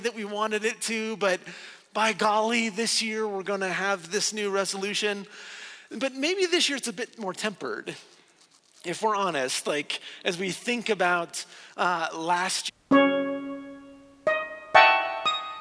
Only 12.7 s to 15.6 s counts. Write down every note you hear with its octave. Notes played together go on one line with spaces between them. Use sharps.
C#4 C#5
D#5
D#5 E5 F#5 G5 A5 C#6
D#6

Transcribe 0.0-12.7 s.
that we wanted it to, but by golly, this year we're going to have this new resolution. But maybe this year it's a bit more tempered. If we're honest, like as we think about uh, last